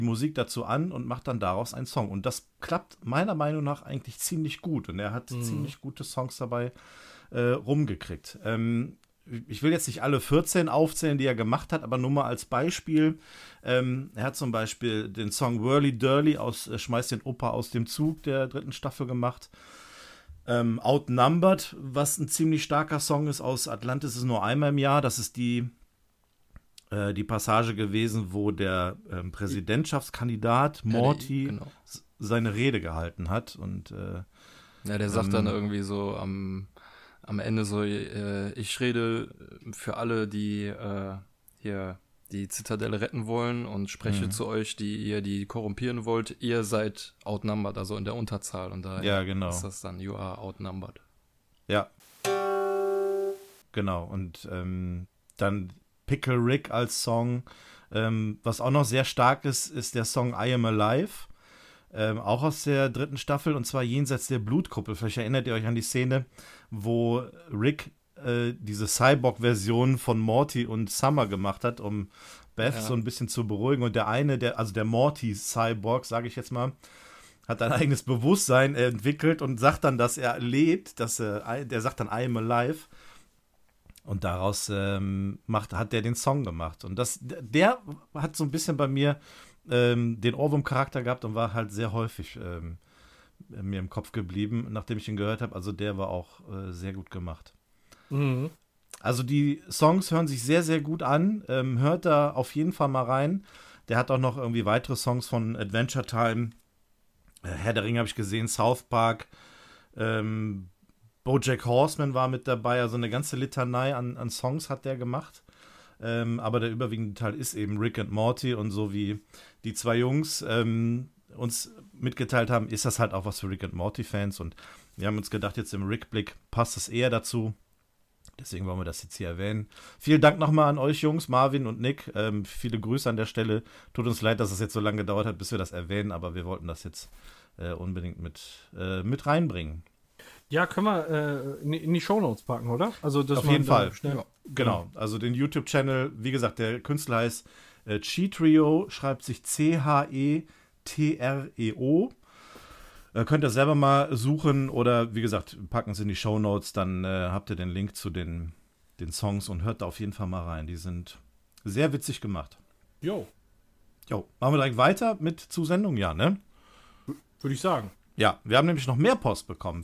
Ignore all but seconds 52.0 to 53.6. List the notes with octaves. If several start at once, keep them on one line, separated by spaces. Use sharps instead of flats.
G3 F#4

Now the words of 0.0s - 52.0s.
Musik dazu an und macht dann daraus einen Song. Und das klappt meiner Meinung nach eigentlich ziemlich gut. Und er hat ziemlich gute Songs dabei äh, rumgekriegt. Ähm, ich will jetzt nicht alle 14 aufzählen, die er gemacht hat, aber nur mal als Beispiel. Ähm, er hat zum Beispiel den Song Whirly Durly aus äh, Schmeiß den Opa aus dem Zug der dritten Staffel gemacht. Ähm, Outnumbered, was ein ziemlich starker Song ist aus Atlantis ist nur einmal im Jahr. Das ist die, äh, die Passage gewesen, wo der ähm, Präsidentschaftskandidat Morty genau. seine Rede gehalten hat. Und äh, Ja, der sagt dann irgendwie so am, am Ende so, äh, ich rede für alle, die äh, hier die Zitadelle retten wollen und spreche Mhm. zu euch, die ihr die korrumpieren wollt. Ihr seid outnumbered, also in der Unterzahl. Und daher Ja, genau. ist das dann, you are outnumbered. Ja,